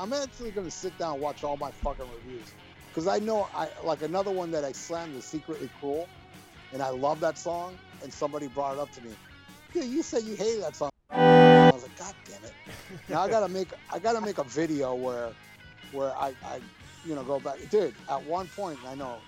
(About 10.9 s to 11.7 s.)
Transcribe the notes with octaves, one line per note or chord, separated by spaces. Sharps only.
E3 B3 D4 G4 B4